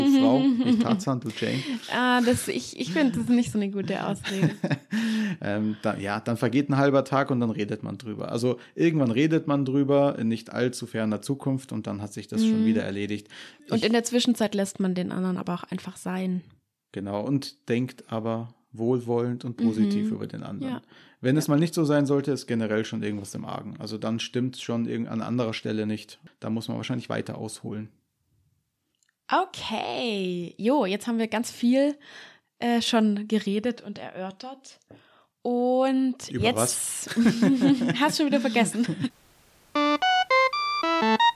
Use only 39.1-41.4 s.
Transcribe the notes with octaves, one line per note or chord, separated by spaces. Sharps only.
D4
F#5
C5
D6
E4
A3
A#5